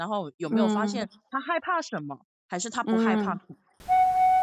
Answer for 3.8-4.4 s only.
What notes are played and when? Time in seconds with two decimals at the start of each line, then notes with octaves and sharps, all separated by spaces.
3.89 F#5
4.12 F#5